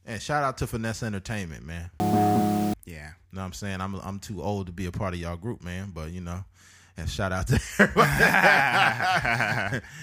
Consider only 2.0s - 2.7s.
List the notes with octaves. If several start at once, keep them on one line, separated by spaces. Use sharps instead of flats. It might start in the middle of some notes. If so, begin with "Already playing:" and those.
Already playing: G#2 F3
G#2
G#2